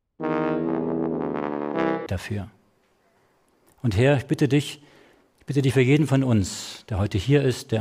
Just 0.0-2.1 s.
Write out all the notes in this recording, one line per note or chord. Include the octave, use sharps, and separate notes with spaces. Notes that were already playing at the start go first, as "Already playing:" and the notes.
E2 D#3
C2
D2
C2 E3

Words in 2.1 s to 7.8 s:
dafür. Und Herr, ich bitte dich, ich bitte dich für jeden von uns, der heute hier ist, der